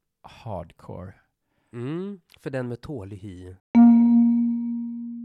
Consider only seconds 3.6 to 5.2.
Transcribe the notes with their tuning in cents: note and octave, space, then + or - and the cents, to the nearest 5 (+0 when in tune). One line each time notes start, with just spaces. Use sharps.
A#3 +15